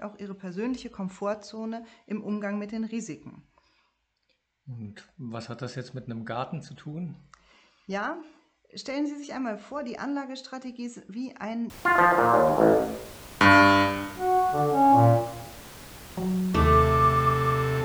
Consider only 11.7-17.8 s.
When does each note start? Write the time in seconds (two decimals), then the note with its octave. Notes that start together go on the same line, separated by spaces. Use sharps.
11.85 F4
11.98 F3
12.18 A#2
12.34 D#2
12.58 A1
13.41 G2
14.18 F#4
14.53 D3
14.70 C#4
14.93 A#2
16.17 F#3
16.54 D#2 C3 A3 A4 D6